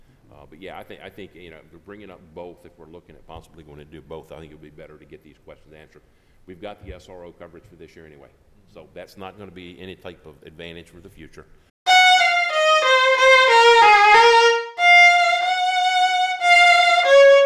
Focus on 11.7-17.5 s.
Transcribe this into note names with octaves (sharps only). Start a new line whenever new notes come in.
F#5
F5
D#5
C5
C5
A#4
G#4
A#4
F5
F#5
F5
C#5